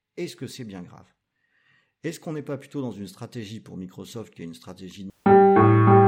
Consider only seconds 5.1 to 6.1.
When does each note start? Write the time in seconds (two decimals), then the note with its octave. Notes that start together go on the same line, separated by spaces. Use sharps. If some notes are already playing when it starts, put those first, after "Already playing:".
5.26 G3
5.56 A2
5.87 G3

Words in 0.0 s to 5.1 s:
Est-ce que c'est bien grave? Est-ce qu'on n'est pas plutôt dans une stratégie pour Microsoft qui est une stratégie de